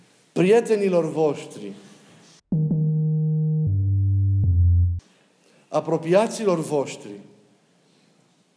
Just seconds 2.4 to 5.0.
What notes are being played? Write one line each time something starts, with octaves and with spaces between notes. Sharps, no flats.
D#3
D#3
G2
F2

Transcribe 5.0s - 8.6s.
apropiaților voștri,